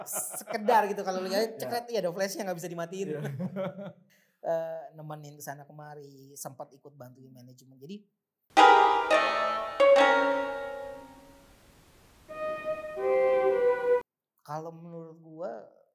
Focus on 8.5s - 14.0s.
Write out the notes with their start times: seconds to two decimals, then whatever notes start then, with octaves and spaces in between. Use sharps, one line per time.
8.57 G4 G#4 A#4 B4
9.11 A3 D5 D#5
9.80 C#5
9.96 C4 C#4 A#4
12.31 D#5
13.00 G4 C5
13.53 B4